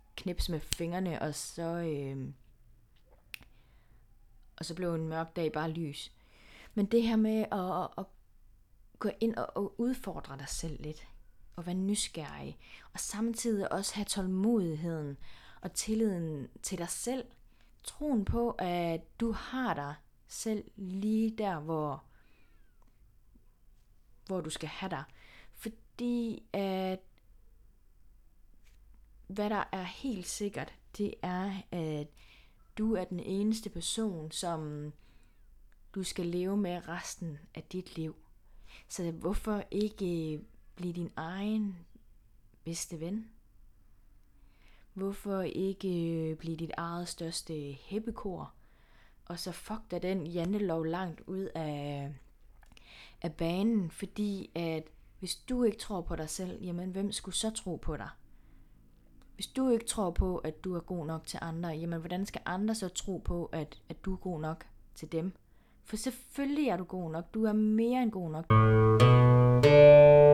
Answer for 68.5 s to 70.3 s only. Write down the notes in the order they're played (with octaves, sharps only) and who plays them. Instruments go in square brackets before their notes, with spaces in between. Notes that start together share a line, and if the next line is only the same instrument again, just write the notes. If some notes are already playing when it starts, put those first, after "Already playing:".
Already playing: [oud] A2
B2
D3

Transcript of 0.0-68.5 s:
knips med fingrene, og så, øh, og så blev en mørk dag bare lys. Men det her med at, at gå ind og udfordre dig selv lidt, og være nysgerrig, og samtidig også have tålmodigheden og tilliden til dig selv, troen på, at du har dig selv lige der, hvor, hvor du skal have dig. Fordi at hvad der er helt sikkert, det er, at du er den eneste person, som du skal leve med resten af dit liv. Så hvorfor ikke blive din egen bedste ven? Hvorfor ikke øh, blive dit eget største heppekor? Og så fuck da den jantelov langt ud af, af banen, fordi at hvis du ikke tror på dig selv, jamen hvem skulle så tro på dig? Hvis du ikke tror på, at du er god nok til andre, jamen hvordan skal andre så tro på, at, at du er god nok til dem? For selvfølgelig er du god nok. Du er mere end god nok.